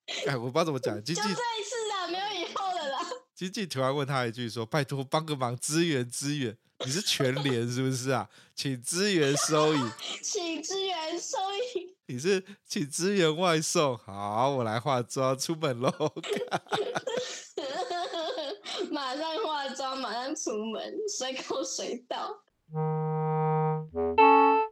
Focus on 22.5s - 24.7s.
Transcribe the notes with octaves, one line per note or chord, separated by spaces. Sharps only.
D#3
E2
C#4 A4